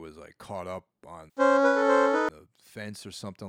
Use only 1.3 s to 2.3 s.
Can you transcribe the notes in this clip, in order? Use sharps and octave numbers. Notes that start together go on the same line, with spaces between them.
C#4 C5
B4
A4
C5
D#4 B4